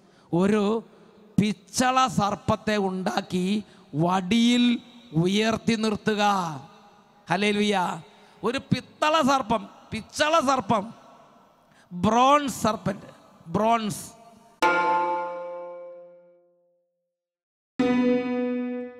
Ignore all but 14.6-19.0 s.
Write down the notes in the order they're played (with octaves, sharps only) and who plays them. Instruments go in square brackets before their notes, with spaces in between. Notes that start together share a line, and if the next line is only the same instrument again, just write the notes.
[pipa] F3
[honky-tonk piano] B3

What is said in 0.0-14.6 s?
ഒരു പിച്ചള സർപ്പത്തെ ഉണ്ടാക്കി വടിയിൽ ഉയർത്തി നിർത്തുക. ഹലേലുയ്യ ഒരു പിത്തള സർപ്പം പിച്ചള സർപ്പം ബ്രോൺസ് സർപ്പന്റ് ബ്രോൺസ്.